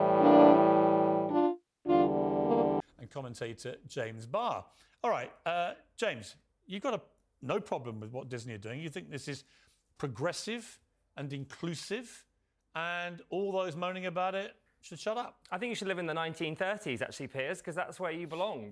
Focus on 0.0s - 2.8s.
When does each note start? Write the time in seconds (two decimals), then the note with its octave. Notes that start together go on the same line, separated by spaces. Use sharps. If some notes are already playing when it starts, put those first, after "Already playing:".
Already playing: A2 E3 G3
0.19 A#3 D4
1.30 D4 F4
1.86 E2 D3 G3 D4 F4
2.43 A#3